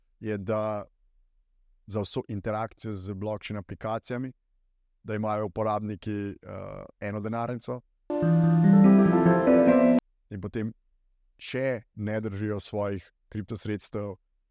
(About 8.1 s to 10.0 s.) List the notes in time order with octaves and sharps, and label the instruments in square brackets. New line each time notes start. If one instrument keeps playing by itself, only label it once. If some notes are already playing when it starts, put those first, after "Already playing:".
Already playing: [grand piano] D4 F4
[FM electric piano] E3
E3
G3
[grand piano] A4
[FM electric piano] C4 [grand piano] E4 G4
[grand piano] E4 G4
[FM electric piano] F3
[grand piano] F4 A4
[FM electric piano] F3 [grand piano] A4 C5
[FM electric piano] C4 [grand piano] B4 D5
[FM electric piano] B3 [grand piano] C5 E5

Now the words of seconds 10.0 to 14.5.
in potem, če ne držijo svojih kriptosredstev